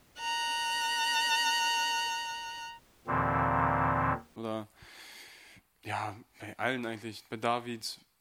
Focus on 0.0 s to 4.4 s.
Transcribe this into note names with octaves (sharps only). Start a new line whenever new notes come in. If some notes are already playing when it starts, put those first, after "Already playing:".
A#5 F#6
D#2 A#2 D3 E3 C4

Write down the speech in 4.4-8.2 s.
oder ja, bei allen eigentlich, bei David,